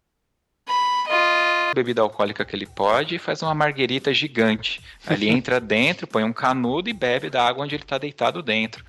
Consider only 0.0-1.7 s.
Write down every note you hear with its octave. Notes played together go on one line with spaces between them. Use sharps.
B5
F4 D#5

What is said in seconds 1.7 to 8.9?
bebida alcoólica que ele pode e faz uma marguerita gigante. Ali entra dentro, põe um canudo e bebe da água onde ele tá deitado dentro.